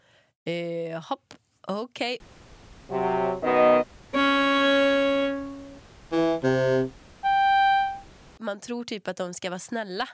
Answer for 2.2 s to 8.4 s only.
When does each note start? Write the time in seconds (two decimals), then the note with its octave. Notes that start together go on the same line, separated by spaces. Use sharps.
2.90 C3 F#3
3.42 F#2 B2 D#3 B3 D#5
4.15 C#4 C#5
6.13 E3
6.44 C3
7.24 G5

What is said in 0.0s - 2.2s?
eh, hopp, okej.